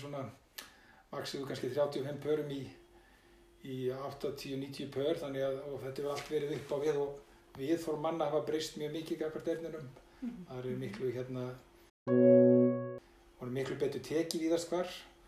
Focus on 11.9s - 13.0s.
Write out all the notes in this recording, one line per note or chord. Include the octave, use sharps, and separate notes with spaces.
B2 C#5